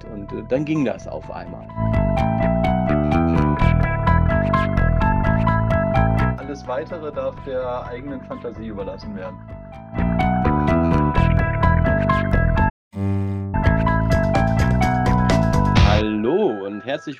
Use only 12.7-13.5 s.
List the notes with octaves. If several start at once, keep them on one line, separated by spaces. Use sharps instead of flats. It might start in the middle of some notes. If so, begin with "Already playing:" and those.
G2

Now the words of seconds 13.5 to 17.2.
Herzlich